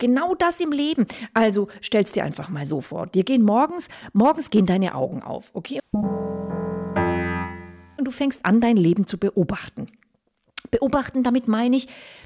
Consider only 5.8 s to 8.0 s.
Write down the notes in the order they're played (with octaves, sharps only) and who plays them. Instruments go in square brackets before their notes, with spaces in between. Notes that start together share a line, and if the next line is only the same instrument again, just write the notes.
[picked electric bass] G#3
[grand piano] F1 [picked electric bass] G3
[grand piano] F1
F2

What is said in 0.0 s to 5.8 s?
genau das im Leben. Also stellst dir einfach mal so vor, dir gehen morgens, morgens gehen deine Augen auf, okay,